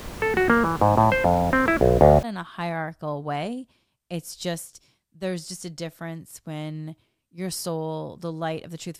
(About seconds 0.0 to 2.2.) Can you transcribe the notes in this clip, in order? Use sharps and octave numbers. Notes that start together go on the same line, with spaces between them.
A4
F#4
A#3
E3
G#2
A2
C5
F2
C4
E4
B1
D2